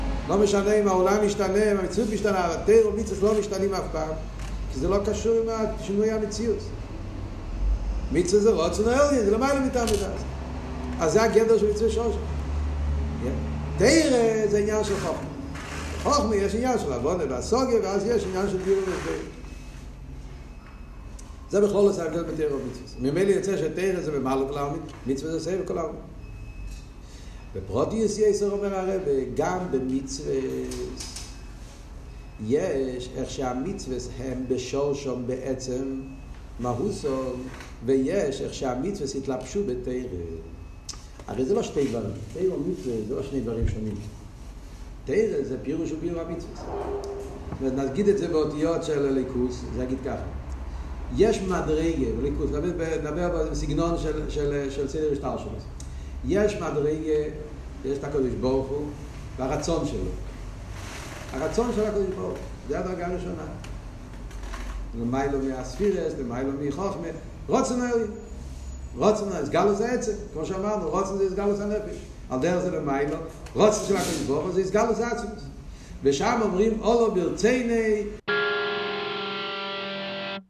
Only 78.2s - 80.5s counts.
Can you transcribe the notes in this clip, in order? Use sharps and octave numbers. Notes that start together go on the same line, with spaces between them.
G3 F4 G#4 F6 G#6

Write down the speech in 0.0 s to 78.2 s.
לא משנה אם העולם משתנה, אם המציאות משתנה, התר ומצווה לא משתנים אף פעם, כי זה לא קשור עם שינוי המציאות. מצווה זה רוצן העליין, זה לא מעלה מטעם בדעת. אז זה הגדר של מצווה שורש. תרא זה עניין של חוכמה. חוכמה יש עניין של עבודה והסוגיה, ואז יש עניין של דיור והסבר. זה בכלל לא סגל בתרא ומצווה. ממילא יוצא שתרא זה במעלה כל העולמית, מצווה זה סבב כל העולמית. בפרוטיוס יסר אומר הרב, גם במצווה יש איך שהמצווה הם בשורשום בעצם מהוסום, ויש איך שהמצווה התלבשו בתרא. הרי זה לא שתי דברים, תרא ומצווה זה לא שני דברים שונים. תרא זה פירוש וביור המצווה. נגיד את זה באותיות של הליכוס, זה יגיד ככה. יש מדרגה, ליכוס, נדבר בסגנון של, של, של סדר השטר שלו. יש מדרגה, יש את הקודש ברוך הוא, והרצון שלו. הרצון של הקודש ברוך הוא, זה הדרגה הראשונה. למיילו מהספירס, למיילו מחוכמה, רוצן אלי. רוצן סגלוס העצם, כמו שאמרנו, רוצן זה סגלוס הנפש. על דרך זה למיילו, רוצן של הקודש ברוך הוא זה סגלוס העצם. ושם אומרים, אולו ברצייני,